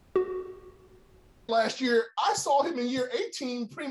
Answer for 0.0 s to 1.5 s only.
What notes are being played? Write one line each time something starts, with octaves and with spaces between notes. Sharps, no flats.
F#4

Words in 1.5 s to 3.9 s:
last year, I saw him in year 18 pretty